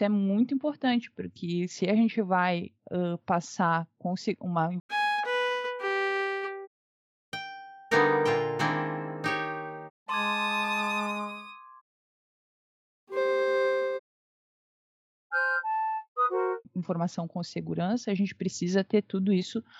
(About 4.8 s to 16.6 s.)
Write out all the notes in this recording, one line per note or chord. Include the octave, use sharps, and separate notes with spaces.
G#5
B4
G4
G5
D3 G3 A#3 B3 D#4 A#4
A#2 F4 E5 G5
D#3 G#3 A#3 C4 D4 E4
D#4 G4 C#5
G#3 A5 C6 D6 D#6 G#6
G4 C5
C5 G#5 F6 G6
A5
B4 D#6
F#4 A#4 C5